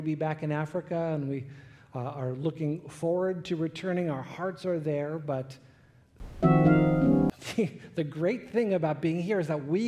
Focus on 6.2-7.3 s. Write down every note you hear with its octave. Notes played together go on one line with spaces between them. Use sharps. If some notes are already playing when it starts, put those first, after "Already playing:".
D#3 F3 C4 F#4 E5
F3 D#4 F5
G3 B3 C#4